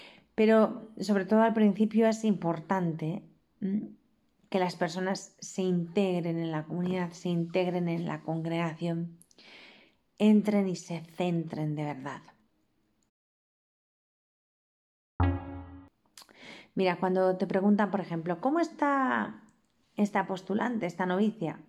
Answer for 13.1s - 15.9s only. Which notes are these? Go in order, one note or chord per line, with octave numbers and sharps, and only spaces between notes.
F2 C#4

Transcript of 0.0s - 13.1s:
Pero sobre todo al principio es importante que las personas se integren en la comunidad, se integren en la congregación, entren y se centren de verdad.